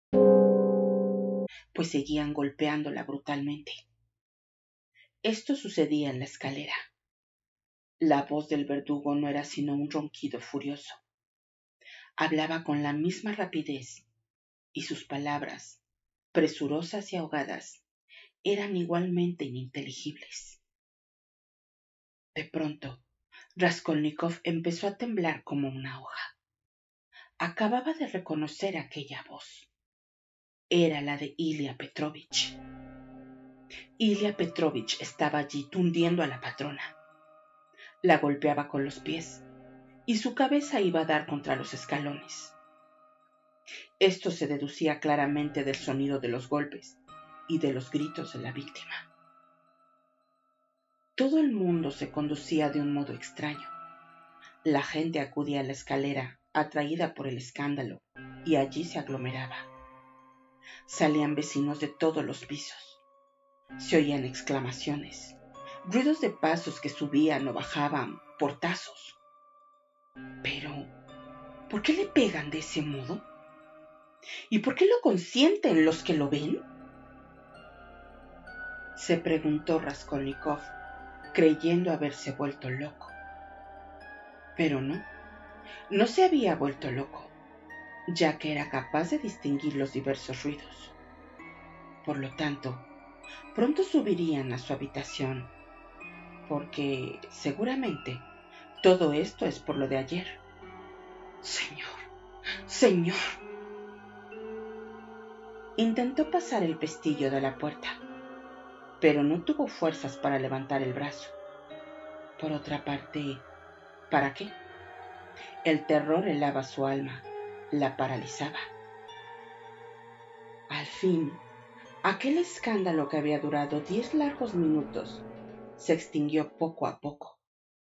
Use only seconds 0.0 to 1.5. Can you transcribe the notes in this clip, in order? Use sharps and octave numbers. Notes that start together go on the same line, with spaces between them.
G3 C4 G#4 B4 C5 F#5